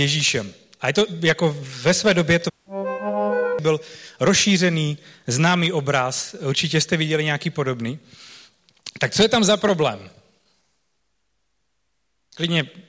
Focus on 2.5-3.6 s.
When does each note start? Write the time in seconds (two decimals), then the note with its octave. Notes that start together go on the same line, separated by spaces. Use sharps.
2.69 G3
2.84 C5
3.00 G#3
3.11 G#3
3.29 B4
3.43 A#4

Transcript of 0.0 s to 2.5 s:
Ježíšem. A je to jako ve své době to